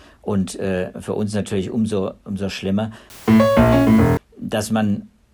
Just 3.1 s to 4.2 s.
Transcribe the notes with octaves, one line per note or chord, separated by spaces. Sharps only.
A2
C#5
A#1
C#4
A2
E1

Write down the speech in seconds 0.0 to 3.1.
und äh, für uns natürlich umso, umso schlimmer,